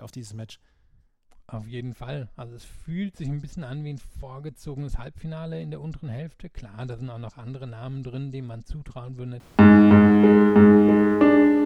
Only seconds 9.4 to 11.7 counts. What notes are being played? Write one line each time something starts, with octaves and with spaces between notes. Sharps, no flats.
G#2
G#2
G#3
G#2
G#3
D4